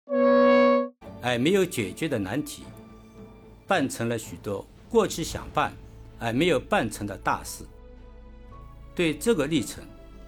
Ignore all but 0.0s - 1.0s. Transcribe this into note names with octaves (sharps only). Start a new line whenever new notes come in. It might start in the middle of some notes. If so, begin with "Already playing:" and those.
B3 C#5